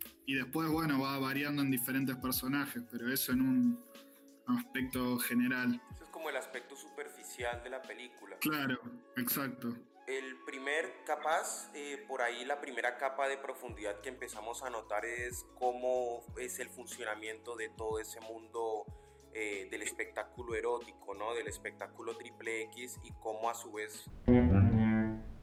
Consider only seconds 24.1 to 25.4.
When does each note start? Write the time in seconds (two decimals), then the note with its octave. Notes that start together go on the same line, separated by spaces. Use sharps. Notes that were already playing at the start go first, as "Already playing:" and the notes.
24.28 B2
24.39 E2
24.50 G2
24.61 A#2
24.72 A2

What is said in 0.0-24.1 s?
Y después, bueno, va variando en diferentes personajes, pero eso en un aspecto general. Eso es como el aspecto superficial de la película. Claro, exacto el primer capaz, eh, por ahí la primera capa de profundidad que empezamos a notar es cómo es el funcionamiento de todo ese mundo eh, del espectáculo erótico, ¿no? del espectáculo triple X y cómo a su vez